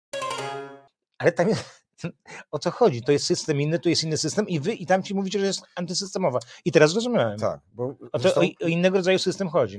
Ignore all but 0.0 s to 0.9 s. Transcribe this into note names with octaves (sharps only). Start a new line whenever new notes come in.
C#5
C5
A#4
C#3 G#4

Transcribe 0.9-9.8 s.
ale tam jest, o co chodzi? To jest system inny, tu jest inny system i wy i tam ci mówicie, że jest antysystemowa. I teraz rozumiałem. Tak, bo O, to, o, innego rodzaju system chodzi.